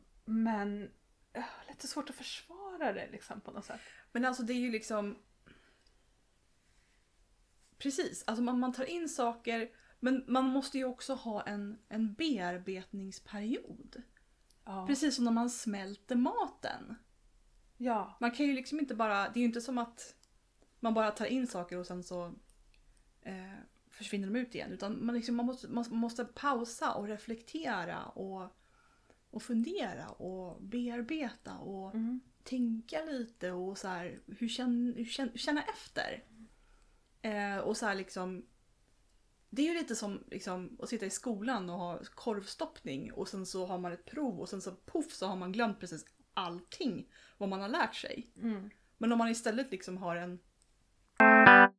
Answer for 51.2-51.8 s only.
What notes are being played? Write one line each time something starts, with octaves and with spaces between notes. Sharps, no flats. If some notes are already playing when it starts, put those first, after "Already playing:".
Already playing: A3 C4
G3 B3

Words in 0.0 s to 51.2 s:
men eh, lite svårt att försvara det liksom på något sätt. Men alltså det är ju liksom... Precis, alltså man, man tar in saker men man måste ju också ha en, en bearbetningsperiod. Ja. Precis som när man smälter maten. ja. Man kan ju liksom inte bara, det är ju inte som att man bara tar in saker och sen så eh, försvinner de ut igen. Utan man, liksom, man, måste, man måste pausa och reflektera och, och fundera och bearbeta och Mm. tänka lite och så här, hur känn, hur känn, känna efter. Eh, och så här liksom det är ju lite som liksom, att sitta i skolan och ha korvstoppning och sen så har man ett prov och sen så poff så har man glömt precis allting vad man har lärt sig. Mm. Men om man istället liksom har en...